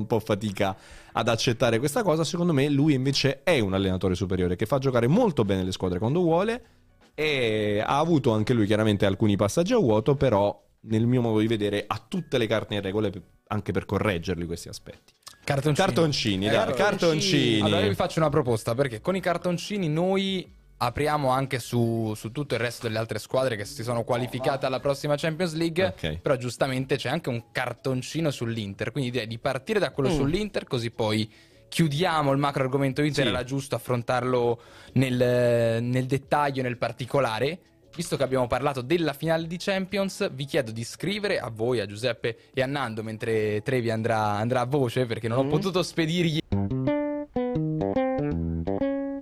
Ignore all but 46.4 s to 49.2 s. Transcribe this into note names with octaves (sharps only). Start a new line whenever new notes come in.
G2
C3
D4
B3
D#3
G2
C4
D3
E2
G2
C#4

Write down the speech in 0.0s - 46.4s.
po' fatica ad accettare questa cosa. Secondo me, lui invece è un allenatore superiore che fa giocare molto bene le squadre quando vuole. E ha avuto anche lui chiaramente alcuni passaggi a vuoto, però nel mio modo di vedere ha tutte le carte in regole anche per correggerli questi aspetti. Cartoncini. Cartoncini, dai, cartoncini. cartoncini. Allora io vi faccio una proposta perché con i cartoncini noi apriamo anche su, su, tutto il resto delle altre squadre che si sono qualificate alla prossima Champions League. Okay. Però giustamente c'è anche un cartoncino sull'Inter. Quindi direi di partire da quello mm. sull'Inter, così poi chiudiamo il macro argomento Inter. Sì. Era giusto affrontarlo nel, nel dettaglio, nel particolare. Visto che abbiamo parlato della finale di Champions, vi chiedo di scrivere a voi, a Giuseppe e a Nando, mentre Trevi andrà, andrà a voce, perché non mm. ho potuto spedirgli